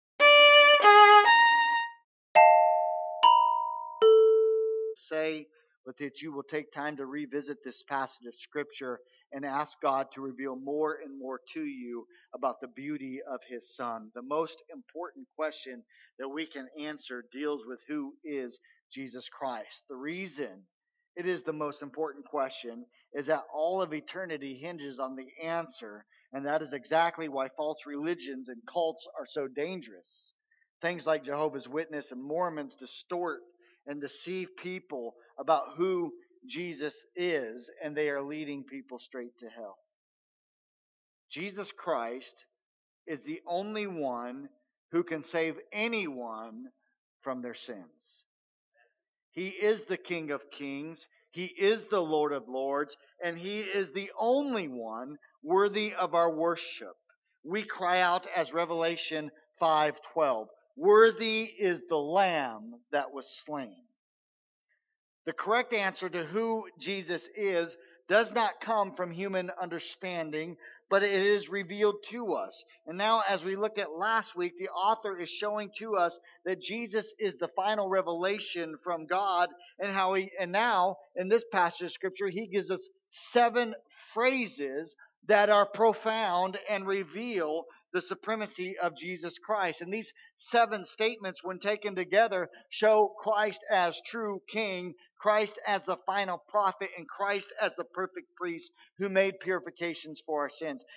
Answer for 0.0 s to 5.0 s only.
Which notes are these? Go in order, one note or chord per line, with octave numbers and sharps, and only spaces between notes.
D5
G#4
A#5
D#5 F5 A5
A#5 B5
A4